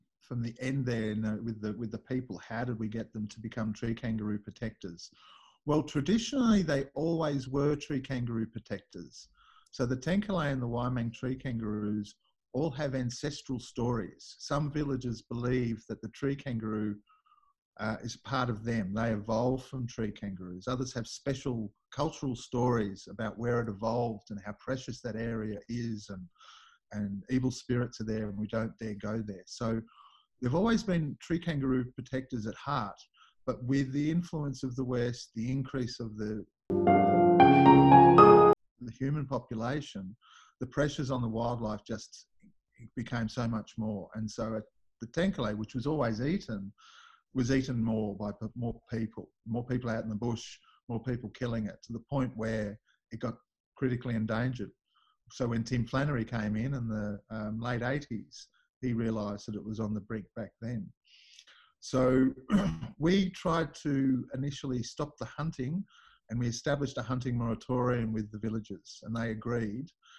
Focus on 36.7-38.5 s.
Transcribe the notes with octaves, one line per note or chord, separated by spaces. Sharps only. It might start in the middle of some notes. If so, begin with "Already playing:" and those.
Already playing: G2 F3
G2 F5
F3
C#3 G5
C#2 A#5
F3 G#5
G#3 D#6